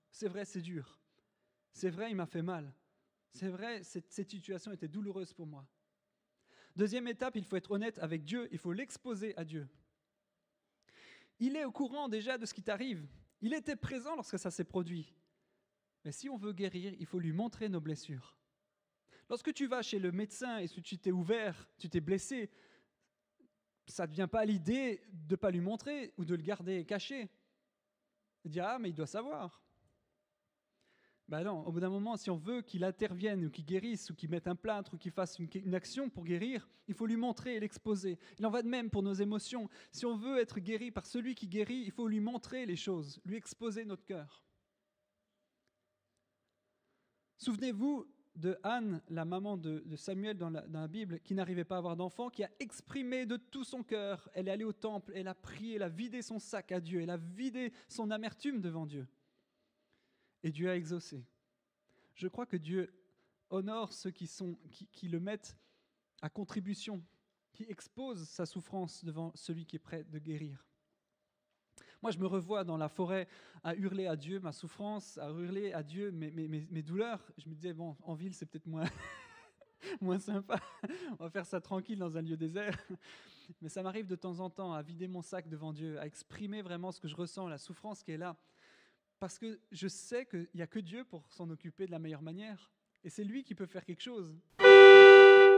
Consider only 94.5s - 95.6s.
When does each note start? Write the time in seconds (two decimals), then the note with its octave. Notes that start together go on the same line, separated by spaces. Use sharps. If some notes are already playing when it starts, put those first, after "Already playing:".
94.61 G4 B4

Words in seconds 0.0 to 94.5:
C'est vrai, c'est dur. C'est vrai, il m'a fait mal. C'est vrai, cette, situation était douloureuse pour moi. Deuxième étape, il faut être honnête avec Dieu, il faut l'exposer à Dieu. Il est au courant déjà de ce qui t'arrive. Il était présent lorsque ça s'est produit. Mais si on veut guérir, il faut lui montrer nos blessures. Lorsque tu vas chez le médecin et que tu t'es ouvert, tu t'es blessé, ça ne vient pas l'idée de ne pas lui montrer ou de le garder caché. Il dit Ah, mais il doit savoir. Ben non, au bout d'un moment, si on veut qu'il intervienne ou qu'il guérisse ou qu'il mette un plâtre ou qu'il fasse une, une, action pour guérir, il faut lui montrer et l'exposer. Il en va de même pour nos émotions. Si on veut être guéri par celui qui guérit, il faut lui montrer les choses, lui exposer notre cœur. Souvenez-vous de Anne, la maman de, Samuel dans la, Bible, qui n'arrivait pas à avoir d'enfant, qui a exprimé de tout son cœur. Elle est allée au temple, elle a prié, elle a vidé son sac à Dieu, elle a vidé son amertume devant Dieu. Et Dieu a exaucé. Je crois que Dieu honore ceux qui, sont, qui le mettent à contribution, qui exposent sa souffrance devant celui qui est prêt de guérir. Moi, je me revois dans la forêt à hurler à Dieu ma souffrance, à hurler à Dieu mes, mes, douleurs. Je me disais, bon, en ville, c'est peut-être moins, moins sympa. On va faire ça tranquille dans un lieu désert. Mais ça m'arrive de temps en temps à vider mon sac devant Dieu, à exprimer vraiment ce que je ressens, la souffrance qui est là. Parce que je sais qu'il n'y a que Dieu pour s'en occuper de la meilleure manière. Et c'est lui qui peut faire quelque chose.